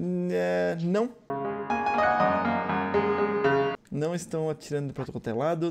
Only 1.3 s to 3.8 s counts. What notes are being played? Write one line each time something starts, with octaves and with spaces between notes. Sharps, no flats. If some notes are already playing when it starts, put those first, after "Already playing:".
Already playing: C#3 G#3
G#3
A#3 G#5
G#5
A#3 D#5
F#5
F#2 D#5
A#3
F#2
G#3
G#3
C#3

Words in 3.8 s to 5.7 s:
não estão atirando para tudo quanto é lado.